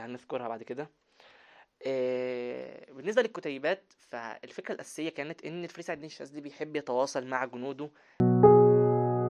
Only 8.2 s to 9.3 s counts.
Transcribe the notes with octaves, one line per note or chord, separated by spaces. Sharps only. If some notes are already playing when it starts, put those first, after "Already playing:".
Already playing: B2 F#3
G#4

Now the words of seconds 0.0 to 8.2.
هنذكرها بعد كده. آه، بالنسبة للكتيبات فالفكرة الأساسية كانت إن الفريق سعد الدين الشاذلي بيحب يتواصل مع جنوده